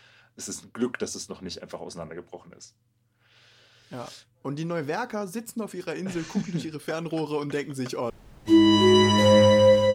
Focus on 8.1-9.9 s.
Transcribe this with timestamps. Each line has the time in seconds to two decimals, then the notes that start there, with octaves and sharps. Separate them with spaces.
8.48 G#2 E4 B5
8.79 F#4
9.18 C5